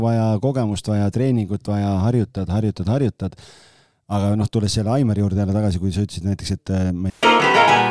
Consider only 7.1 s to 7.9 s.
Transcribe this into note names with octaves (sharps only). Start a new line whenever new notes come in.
A#3 D#4 F4 A4 A#4 C5
F#3 B3 G4
A2 G#3 A4 A#4 F5 A#5
A#2 G3 B3 G#5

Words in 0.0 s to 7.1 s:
vaja, kogemust vaja, treeningut vaja, harjutad, harjutad, harjutad aga noh, tulles selle Aimari juurde jälle tagasi, kui sa ütlesid näiteks, et äh, ma